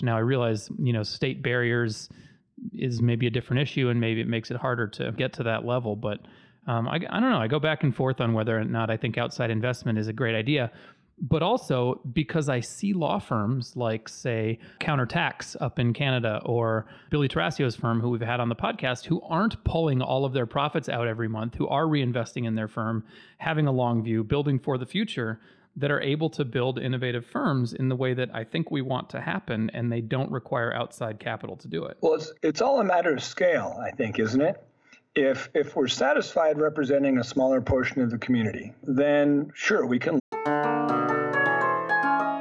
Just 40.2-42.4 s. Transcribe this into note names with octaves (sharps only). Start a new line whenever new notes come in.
A4
D3
A#3
B2
A4
C#5
E3
C5
G#5
C#4
D#5